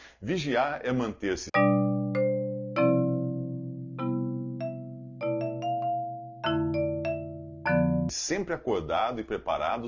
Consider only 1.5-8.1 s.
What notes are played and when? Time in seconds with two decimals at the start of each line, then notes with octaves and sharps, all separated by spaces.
1.54 B2 G3 D4 D5
2.15 C5
2.76 C3 F3 C4 E4 D5
3.99 C3 G3 B3 E4
4.61 E5
5.21 B2 A3 E4 D5
5.41 E5
5.62 F5
5.82 F5
6.44 F2 D3 A3 E4 E5
6.74 D5
7.05 E5
7.66 F2 D3 F3 B3 D5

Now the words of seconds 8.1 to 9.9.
sempre acordado e preparado,